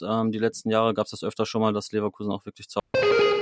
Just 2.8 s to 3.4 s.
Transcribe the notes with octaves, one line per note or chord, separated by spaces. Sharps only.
C5
G#4
A#4
G#4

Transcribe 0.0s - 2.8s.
Ähm, die letzten Jahre gab es das öfter schon mal, dass Leverkusen auch wirklich zu